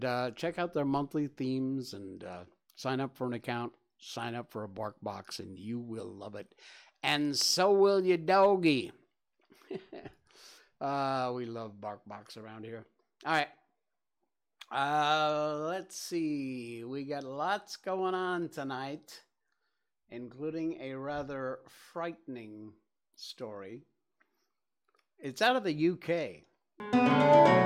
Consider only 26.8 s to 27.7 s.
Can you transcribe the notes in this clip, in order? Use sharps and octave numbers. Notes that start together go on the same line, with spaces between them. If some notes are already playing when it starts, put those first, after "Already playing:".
Already playing: G#3
B3
D3 G#3 C#4
D4
E4
B2 F#3 A3 C#5